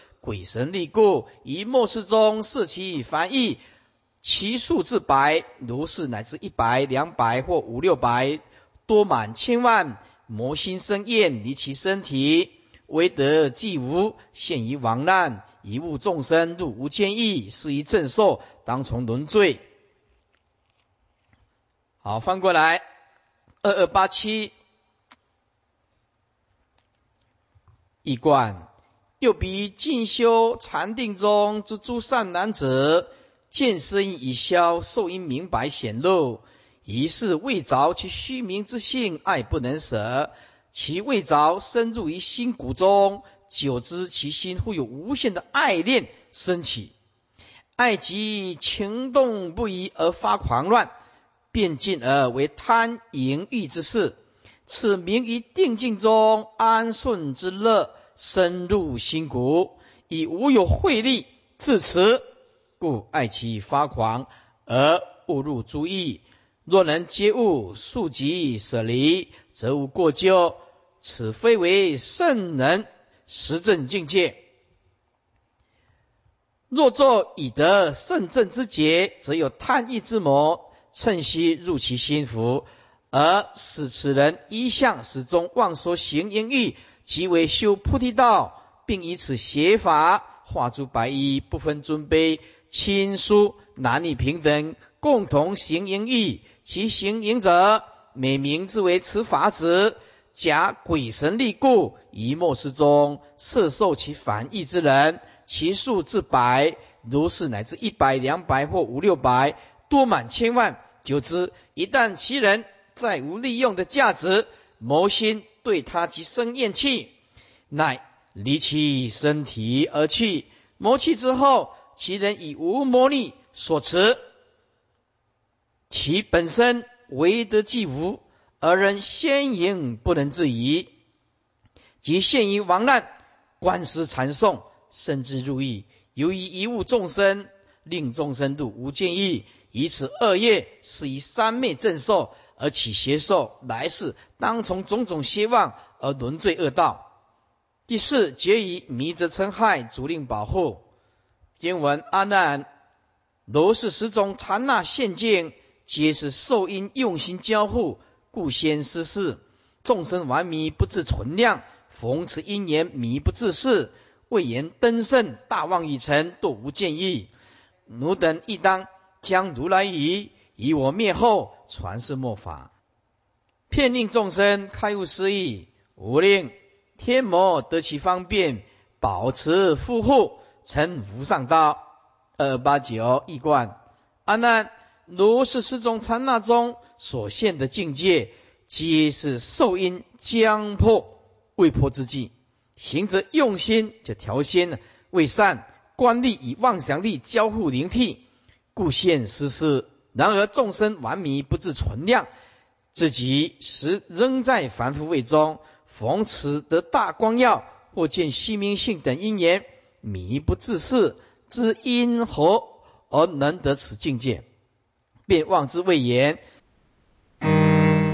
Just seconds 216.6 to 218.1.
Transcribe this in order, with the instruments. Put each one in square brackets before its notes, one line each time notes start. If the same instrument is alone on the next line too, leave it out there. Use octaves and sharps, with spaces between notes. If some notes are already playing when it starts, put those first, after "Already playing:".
[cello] G2 D#3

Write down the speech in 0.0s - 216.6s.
鬼神力故，以末世中视其凡意，其数至百，如是乃至一百、两百或五六百，多满千万。魔心生厌，离其身体，唯得既无，现于亡难，以误众生入无间狱，是以正受，当从轮罪。好，翻过来，二二八七，一贯，又比进修禅定中之诸善男子，见身已消，受因明白显露。疑是未着其虚名之性，爱不能舍；其未着深入于心骨中，久之其心忽有无限的爱恋升起，爱即情动不已而发狂乱，变进而为贪淫欲之事。此名于定境中安顺之乐，深入心骨，以无有慧力自持，故爱其发狂而误入诸意。若能皆悟速即舍离，则无过咎。此非为圣人实证境界。若作以得圣正之节，则有贪欲之魔趁虚入其心腹，而使此人一向始终妄说行淫欲，即为修菩提道，并以此邪法化诸白衣，不分尊卑亲疏，男女平等，共同行淫欲。其行淫者，美名之为持法子，假鬼神力故，以末世中摄受其反义之人，其数至百，如是乃至一百、两百或五六百，多满千万。久之，一旦其人再无利用的价值，谋心对他即生厌弃，乃离其身体而去。谋弃之后，其人以无魔力所持。其本身唯得既无，而人先营不能自已，即陷于亡难，官司缠讼，甚至入狱。由于一物众生，令众生度无间狱，以此恶业，是以三昧正受而起邪受，来世当从种种希望而轮罪恶道。第四，结以迷则嗔害，主令保护。经文阿难，如是十种刹那现境，皆是受因用心交互，故先失事。众生顽迷不自存量，逢此因缘迷不自视，未言登圣大妄已成，多无见意。奴等亦当将如来语，以我灭后传世末法，骗令众生开悟失意，无令天魔得其方便，保持护护，成无上道。二八九一贯阿难，如是四种刹那中所现的境界，皆是受因将破未破之际，行者用心就调仙了，为善观力与妄想力交互灵替，故现实施。然而众生顽迷不自存量，自己实仍在凡夫位中。逢此得大光耀，或见虚明性等因缘，迷不自是，知因何而能得此境界？便望之未言，